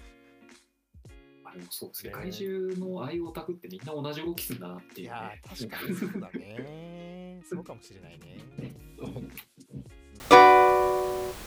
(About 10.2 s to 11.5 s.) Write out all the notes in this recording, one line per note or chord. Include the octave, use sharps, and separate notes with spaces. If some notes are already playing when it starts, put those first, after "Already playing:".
F#4 B4 D5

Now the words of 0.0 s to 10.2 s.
あでもそう世界中の愛オタクってみんな同じ動きするんだなっていいうね。やー確かにそうだね。そうかもしれないね、うん。